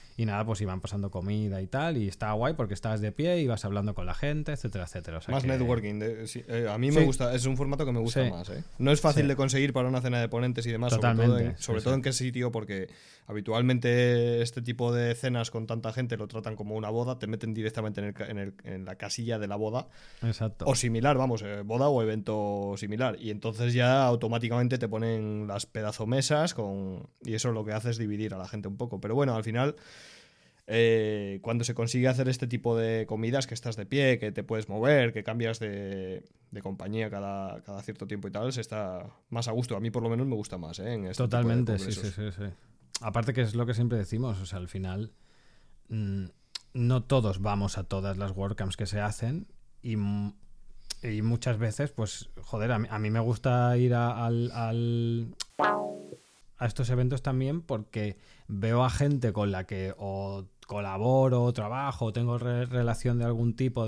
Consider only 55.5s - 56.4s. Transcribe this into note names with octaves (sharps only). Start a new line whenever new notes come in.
D3 F#3 G#3